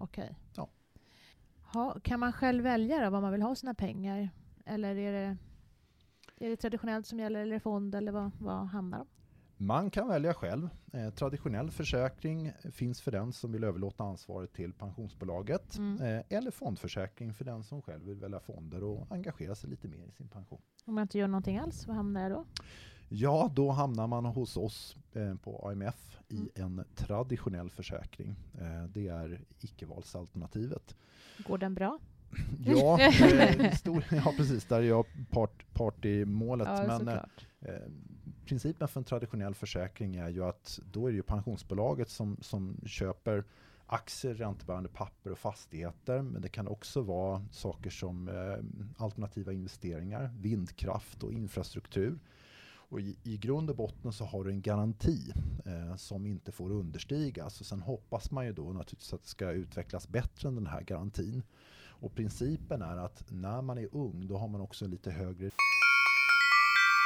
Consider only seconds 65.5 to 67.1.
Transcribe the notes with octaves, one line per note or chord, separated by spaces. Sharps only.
C#6 C#7
D#7
F6 D7
C#6 C#7
D7
F6 C#7
B6
D6 B6
G6 B6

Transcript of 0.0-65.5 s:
okej. Ja. Ha, kan man själv välja då, vad man vill ha sina pengar? Eller är det, är det traditionellt som gäller eller fond eller vad, vad hamnar de? Man kan välja själv. Eh, traditionell försäkring finns för den som vill överlåta ansvaret till pensionsbolaget. Mm. Eh, eller fondförsäkring för den som själv vill välja fonder och engagera sig lite mer i sin pension. Om man inte gör någonting alls, vad hamnar jag då? Ja, då hamnar man hos oss eh, på AMF i Mm. en traditionell försäkring. Eh, det är icke-valsalternativet. Går den bra? Ja, eh, stor, ja, precis. Där är jag part, part i målet. ja, men, eh. Eh, principen för en traditionell försäkring är ju att då är det ju pensionsbolaget som, som köper aktier, räntebärande papper och fastigheter. Men det kan också vara saker som eh, alternativa investeringar, vindkraft och infrastruktur. Och i, I grund och botten så har du en garanti eh, som inte får understigas. Och sen hoppas man ju då naturligtvis att det ska utvecklas bättre än den här garantin. Och principen är att när man är ung då har man också en lite högre